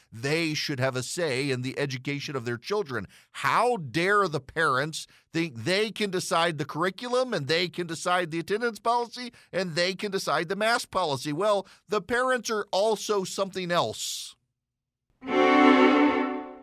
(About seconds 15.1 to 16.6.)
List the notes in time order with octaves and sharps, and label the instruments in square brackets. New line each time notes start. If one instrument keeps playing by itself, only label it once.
[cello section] C4 D4 F#4 A4